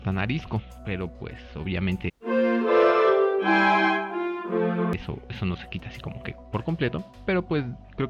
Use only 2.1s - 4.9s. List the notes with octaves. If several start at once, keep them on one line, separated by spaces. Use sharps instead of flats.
A#3 F4 C5
F4 A4 B4 C5 D5 E5
G4
G3 E4 G5 G#5 C6
F4
F3 A3